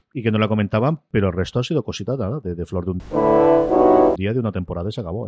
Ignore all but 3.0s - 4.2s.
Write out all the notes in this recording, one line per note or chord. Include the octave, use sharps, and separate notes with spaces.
A2 D3 A3 E4 B4
G2 B2 D#4 E4 F#4 C#5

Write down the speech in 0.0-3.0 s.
y que no la comentaban, pero el resto ha sido cosita de, flor de un